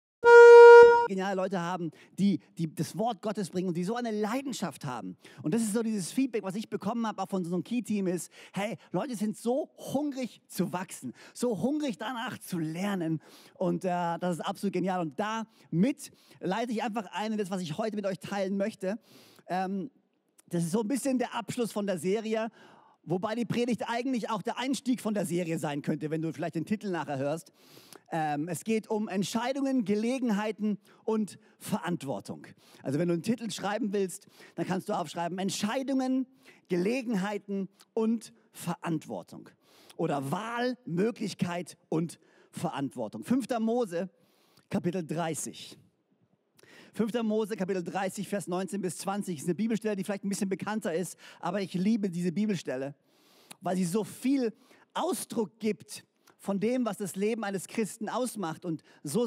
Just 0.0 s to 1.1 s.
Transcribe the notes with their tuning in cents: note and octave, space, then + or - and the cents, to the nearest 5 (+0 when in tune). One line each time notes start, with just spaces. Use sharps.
A#4 +25